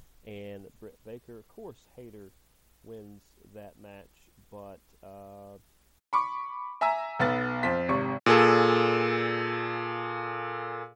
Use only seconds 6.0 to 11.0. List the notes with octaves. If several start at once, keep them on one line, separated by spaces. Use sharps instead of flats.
B5 C#6 D6
E5 G#5 A#5 E6
B1 B3 A6
F2 C5 B6
G#1 C3 C#6
A#2 G#4 A4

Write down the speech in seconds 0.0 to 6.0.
and Britt Baker. Of course, Hayter wins that match, but uh,